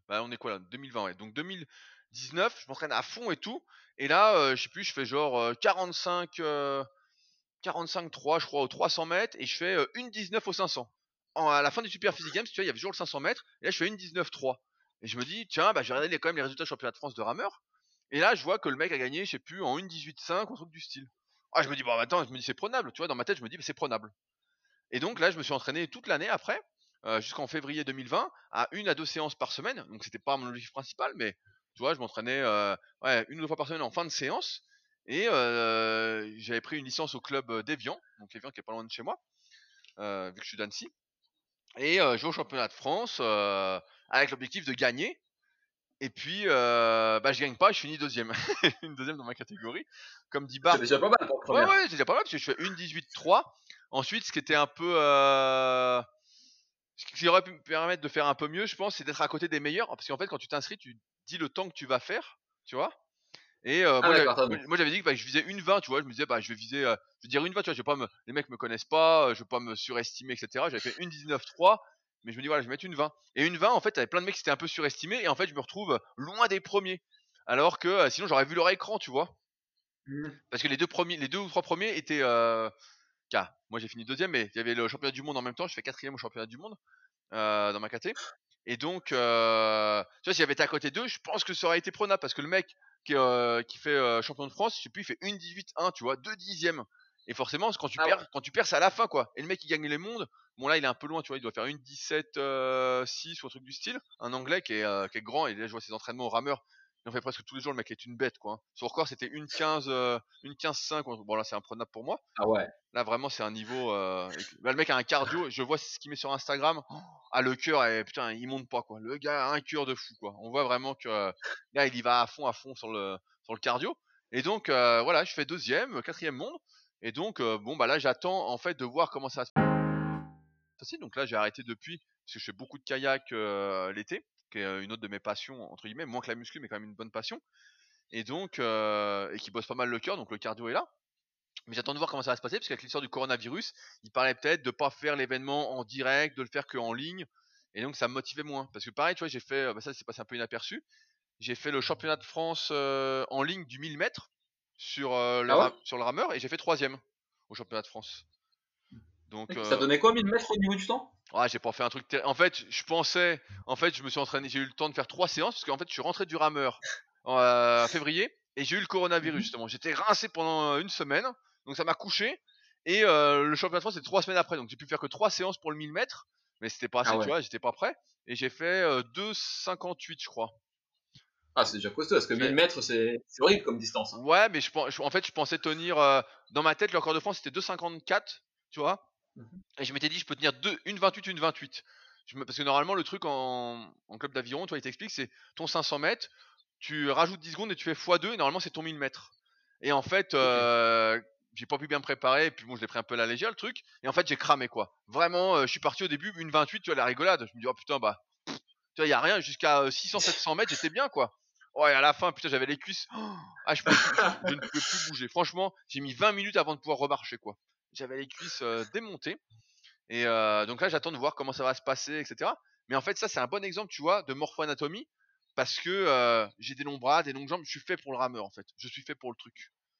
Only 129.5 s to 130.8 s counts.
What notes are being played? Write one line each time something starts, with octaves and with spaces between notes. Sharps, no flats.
D#2 D#3 G#3 C4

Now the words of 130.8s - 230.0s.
passer. Donc là, j'ai arrêté depuis parce que je fais beaucoup de kayak euh, l'été, qui est euh, une autre de mes passions entre guillemets, moins que la muscu, mais quand même une bonne passion. Et donc, euh, et qui bosse pas mal le cœur, donc le cardio est là. Mais j'attends de voir comment ça va se passer, parce qu'avec l'histoire du coronavirus, il parlait peut-être de pas faire l'événement en direct, de le faire qu'en ligne, et donc ça me motivait moins. Parce que pareil, tu vois, j'ai fait, euh, bah ça c'est passé un peu inaperçu, j'ai fait le championnat de France euh, en ligne du 1000 mètres sur, euh, Ah ouais? sur le rameur, et j'ai fait troisième au championnat de France. Donc, Ça euh, donnait quoi 1000 mètres au niveau du temps? Ouais, j'ai pas fait un truc. terri- En fait, je pensais. En fait, je me suis entraîné. J'ai eu le temps de faire trois séances parce qu'en fait, je suis rentré du rameur en euh, février et j'ai eu le coronavirus justement. J'étais rincé pendant euh, une semaine, donc ça m'a couché. Et euh, le championnat de France, c'est trois semaines après. Donc j'ai pu faire que trois séances pour le 1000 mètres. Mais c'était pas assez, Ah ouais. tu vois, j'étais pas prêt. Et j'ai fait euh, 2,58, je crois. Ah, c'est déjà costaud, parce que 1000 mètres, c'est horrible comme distance. hein. Ouais, mais je, je- en fait, je pensais tenir euh, dans ma tête le record de France c'était 2,54, tu vois. Mhm. Et je m'étais dit je peux tenir deux, une 28, une 28. Je me- parce que normalement le truc en, en club d'aviron, toi il t'explique c'est ton 500 mètres, tu rajoutes 10 secondes et tu fais x2 et normalement c'est ton 1000 mètres. Et en fait, euh, j'ai pas pu bien me préparer et puis bon je l'ai pris un peu à la légère le truc. Et en fait j'ai cramé quoi. Vraiment, euh, je suis parti au début une 28, tu vois la rigolade. Je me dis oh putain bah, pff, tu vois y a rien jusqu'à 600-700 mètres j'étais bien quoi. Ouais, à la fin, putain, j'avais les cuisses. Oh, ah, je, pouvais je ne pouvais plus bouger. Franchement, j'ai mis 20 minutes avant de pouvoir remarcher, quoi. J'avais les cuisses euh, démontées. Et euh, donc là, j'attends de voir comment ça va se passer, etc. Mais en fait, ça, c'est un bon exemple, tu vois, de morpho-anatomie. Parce que euh, j'ai des longs bras, des longues jambes. Je suis fait pour le rameur, en fait. Je suis fait pour le truc.